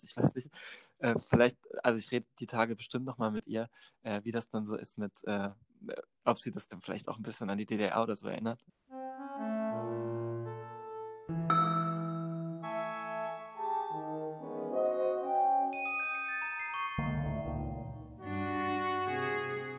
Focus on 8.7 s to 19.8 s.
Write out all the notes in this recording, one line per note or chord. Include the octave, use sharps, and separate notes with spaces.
C4
C#4
A3
A#2
A4
E3
E6
A3 A4 E5 G#5 C#6
G4 G#4 G5 A5
D#3
D#3 E3 G#3 B3 C#4
F#4 C5 D#5
C#4 G5
D#7
D#6
G6
C#7
A6
A#5
C7
C#6
C#2 D3 G#3 A#3
D2 A2
C#2 A#2 D#3
G2 D4 F#4
C3 G#4